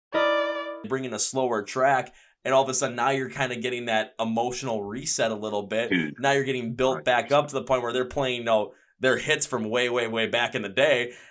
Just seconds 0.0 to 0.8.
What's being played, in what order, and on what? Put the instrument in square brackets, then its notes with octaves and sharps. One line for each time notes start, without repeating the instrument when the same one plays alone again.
[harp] E4 A#4 D#5 [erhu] D5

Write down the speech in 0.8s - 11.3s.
bring in a slower track and all of a sudden now you're kind of getting that emotional reset a little bit Dude. now you're getting built back up to the point where they're playing you know their hits from way way way back in the day